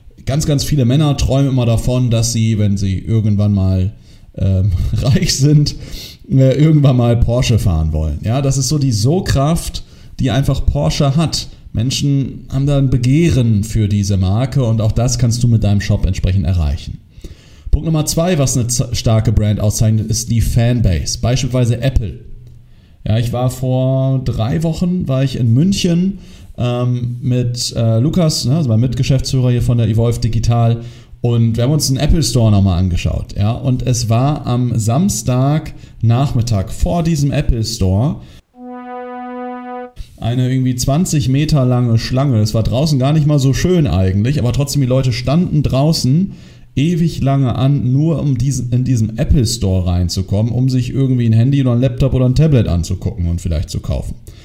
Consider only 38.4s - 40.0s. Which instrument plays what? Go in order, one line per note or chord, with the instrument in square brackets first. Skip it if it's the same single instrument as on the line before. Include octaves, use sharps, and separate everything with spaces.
[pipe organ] B3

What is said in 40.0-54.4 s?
eine irgendwie 20 Meter lange Schlange. Es war draußen gar nicht mal so schön eigentlich, aber trotzdem die Leute standen draußen ewig lange an, nur um diesen, in diesen Apple Store reinzukommen, um sich irgendwie ein Handy oder ein Laptop oder ein Tablet anzugucken und vielleicht zu kaufen.